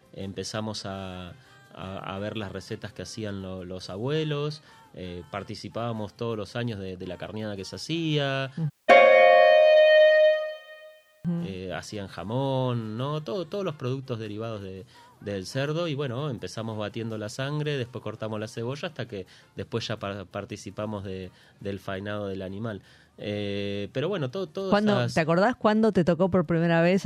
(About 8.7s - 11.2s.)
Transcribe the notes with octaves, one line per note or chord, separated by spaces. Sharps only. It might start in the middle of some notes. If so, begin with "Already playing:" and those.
C5 C#5 D#5 F5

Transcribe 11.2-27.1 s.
eh, hacían jamón, ¿no? Todo, todos los productos derivados de, del cerdo y bueno, empezamos batiendo la sangre, después cortamos la cebolla hasta que después ya par- participamos de, del faenado del animal. Eh, pero bueno, todo, todo ¿Cuándo, esas- ¿Te acordás cuándo te tocó por primera vez